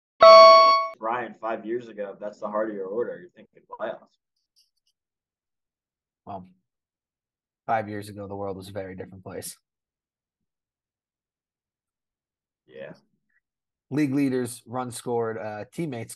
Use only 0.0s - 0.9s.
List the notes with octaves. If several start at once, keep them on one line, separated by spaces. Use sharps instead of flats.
E5 C#6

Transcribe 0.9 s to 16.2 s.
Bryant five years ago. If that's the heart of your order, you're thinking playoffs. Well, five years ago, the world was a very different place. Yeah. League leaders, run scored, uh, teammates